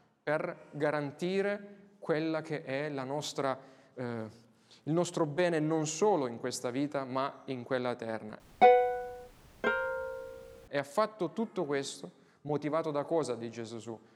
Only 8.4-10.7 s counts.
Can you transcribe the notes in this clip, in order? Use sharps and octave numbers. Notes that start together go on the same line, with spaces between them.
B4 F#5
A#4 C5